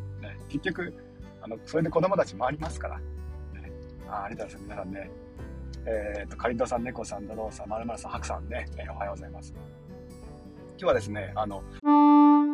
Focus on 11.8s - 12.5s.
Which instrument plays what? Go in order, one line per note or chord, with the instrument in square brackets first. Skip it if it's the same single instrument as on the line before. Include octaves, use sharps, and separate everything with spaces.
[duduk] D4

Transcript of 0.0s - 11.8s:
う。ね、結局、あの、それで子供たち回りますから。ね、あありがとうございます。皆さんね。えっ、ー、と、カリントさん、猫さん、ドローさん、まるまるさん、ハクさんね、えー、おはようございます。今日はですね、あの、